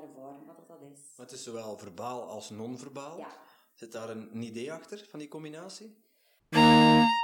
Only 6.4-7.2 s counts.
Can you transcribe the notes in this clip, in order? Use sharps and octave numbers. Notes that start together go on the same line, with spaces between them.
D#3 A#3 A#5